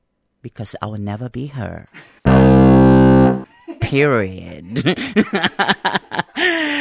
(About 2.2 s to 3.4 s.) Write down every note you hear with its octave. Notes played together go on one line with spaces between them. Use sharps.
C2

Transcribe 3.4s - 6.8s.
Period.